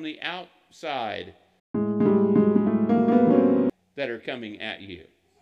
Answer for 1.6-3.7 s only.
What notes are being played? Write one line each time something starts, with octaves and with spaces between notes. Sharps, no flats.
A2 G#3
G#3
A2 G3
F#3 G#3
G#3
A2 A3
A#3
F#3
A#3
B3
F#3 C#4
C4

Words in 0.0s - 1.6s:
the outside